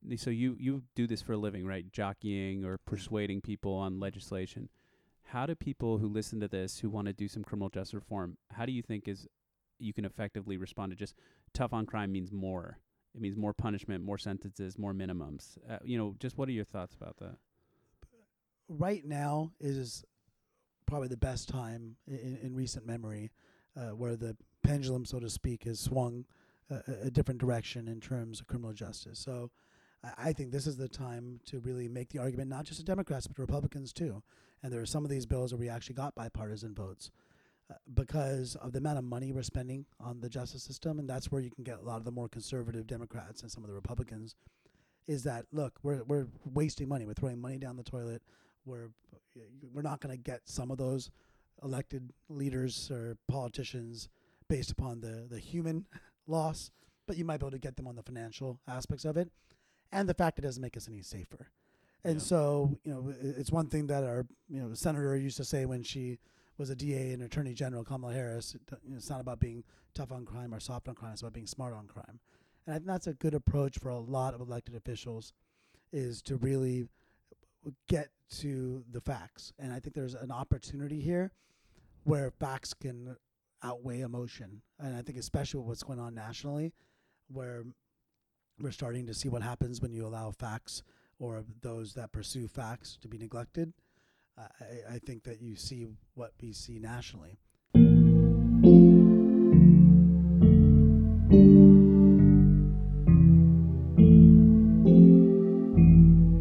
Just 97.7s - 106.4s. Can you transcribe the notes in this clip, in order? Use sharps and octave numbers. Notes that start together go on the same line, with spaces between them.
A#1 A2 E3 A#3
F3 A3 C4 F4
D2 D3 F3
G1 F2 D3 A3
D2 D3 G3 D4 G4
G1 G2 D3
E2 C3 E3
G1 F2 E3 A3
F3 A3 C4 G4
G1 F2 E3